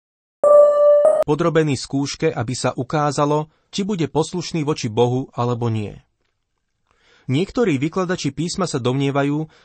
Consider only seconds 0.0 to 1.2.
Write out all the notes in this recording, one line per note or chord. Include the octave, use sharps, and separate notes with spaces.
D5
D#5